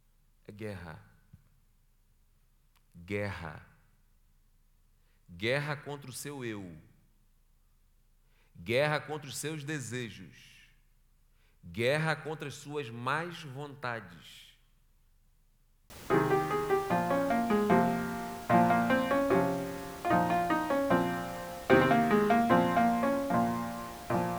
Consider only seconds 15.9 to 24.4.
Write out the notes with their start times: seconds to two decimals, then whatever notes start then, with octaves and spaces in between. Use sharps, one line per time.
16.10 C3 D#3 G#4
16.30 G4
16.50 G#4
16.70 G4
16.90 A#2 F3 F4
17.10 C#4
17.30 A#3
17.50 G#3
17.70 C3 F3 A#3
18.50 A#2 F3 A#3
18.70 A#3
18.90 C4
19.11 C#4
19.30 C3 F3 C#4
20.05 F4
20.10 A#2 F3 D#4
20.30 F4
20.50 D#4
20.70 C#4
20.90 A#2 F3 C4
21.70 C3 C4
21.73 D#3
21.81 C4
21.91 A#3
22.11 G#3
22.30 A#3
22.50 A#2 F3 C4
22.77 A#3
23.03 C#4
23.30 A#2 F3 A#3
24.10 A#2 F3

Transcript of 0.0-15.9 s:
É guerra. Guerra. Guerra contra o seu eu. Guerra contra os seus desejos. Guerra contra as suas mais vontades.